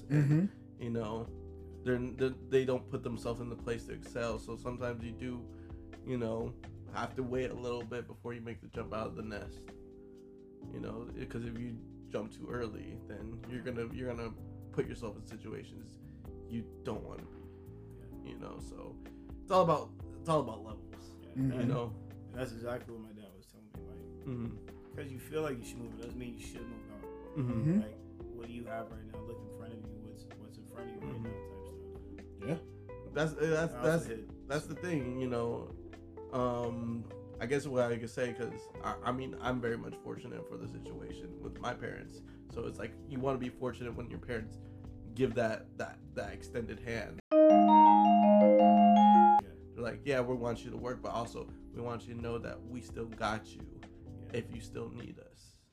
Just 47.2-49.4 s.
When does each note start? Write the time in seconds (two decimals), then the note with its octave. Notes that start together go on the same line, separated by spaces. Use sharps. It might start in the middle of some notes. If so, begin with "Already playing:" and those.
47.31 D#4 D#5
47.50 G#3 F5
47.68 D#4 A#5
47.86 G#3 G#5
48.04 G#3 F5
48.22 G#3 D#5
48.41 D#4 C5
48.59 G#3 F5
48.77 G#3 F5
48.96 G#3 G#5
49.14 F4 G#5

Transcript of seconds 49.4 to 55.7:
Yeah. They're like, yeah, we want you to work, but also we want you to know that we still got you Yeah. if you still need us